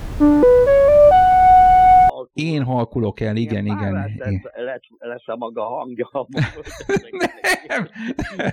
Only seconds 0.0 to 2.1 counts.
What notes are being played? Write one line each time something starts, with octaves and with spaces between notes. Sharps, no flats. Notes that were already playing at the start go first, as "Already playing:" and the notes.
D4
B4
C#5
D5
F#5